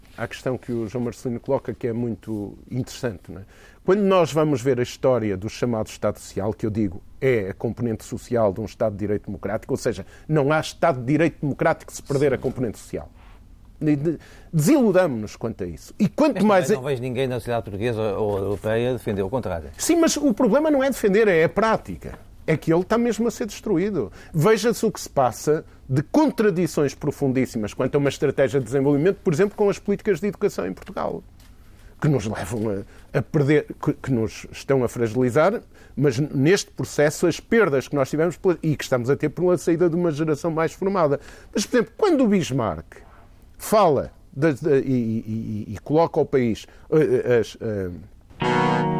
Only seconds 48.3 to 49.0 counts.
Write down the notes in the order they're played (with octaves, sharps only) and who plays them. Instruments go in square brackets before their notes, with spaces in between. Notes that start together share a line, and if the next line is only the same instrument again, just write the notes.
[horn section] B2 [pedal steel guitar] D#3 F#3 A#3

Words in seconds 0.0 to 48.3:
à questão que o João Marcelino coloca, que é muito interessante, é? quando nós vamos ver a história do chamado Estado Social, que eu digo é a componente social de um Estado de Direito Democrático, ou seja, não há Estado de Direito Democrático se perder a componente social. Desiludamos-nos quanto a isso. E quanto mais. Não vejo ninguém na sociedade portuguesa ou europeia defender o contrário. Sim, mas o problema não é defender, é a prática. É que ele está mesmo a ser destruído. Veja-se o que se passa de contradições profundíssimas quanto a uma estratégia de desenvolvimento, por exemplo, com as políticas de educação em Portugal que nos levam a, a perder, que, que, nos estão a fragilizar, mas neste processo as perdas que nós tivemos e que estamos a ter por uma saída de uma geração mais formada. Mas, por exemplo, quando o Bismarck fala de, de, e, e, e, coloca o país uh, as, uh,